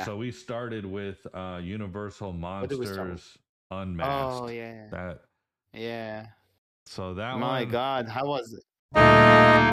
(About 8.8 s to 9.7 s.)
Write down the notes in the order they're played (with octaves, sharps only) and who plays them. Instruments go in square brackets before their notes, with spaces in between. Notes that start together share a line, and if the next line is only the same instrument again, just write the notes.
[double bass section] D2 A#2 G3 [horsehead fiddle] A3 F4 [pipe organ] A#3 D#4 [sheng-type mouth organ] D#5